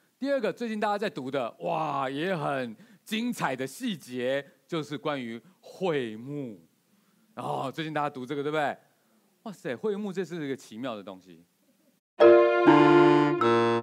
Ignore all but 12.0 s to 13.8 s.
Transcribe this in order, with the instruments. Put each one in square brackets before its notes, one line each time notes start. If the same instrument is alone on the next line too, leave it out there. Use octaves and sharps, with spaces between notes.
[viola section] F4 [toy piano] A#4 D5 E5
[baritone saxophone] D3 [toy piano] D4 E4
[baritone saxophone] A#2 [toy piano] E6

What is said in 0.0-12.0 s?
第二个，最近大家在读的，哇，也很精彩的细节，就是关于会幕。哦，最近大家读这个，对不对？哇塞，会幕这是一个奇妙的东西。